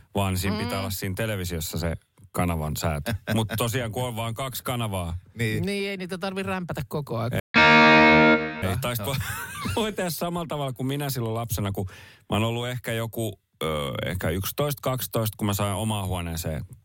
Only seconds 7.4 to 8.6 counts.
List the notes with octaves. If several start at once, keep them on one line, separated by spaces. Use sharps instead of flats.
A#3 D#4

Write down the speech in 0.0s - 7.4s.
Vaan siinä pitää olla siinä televisiossa se kanavan säätö. Mutta tosiaan kun on vain kaksi kanavaa, Niin. Niin ei niitä tarvi rämpätä koko aikaa.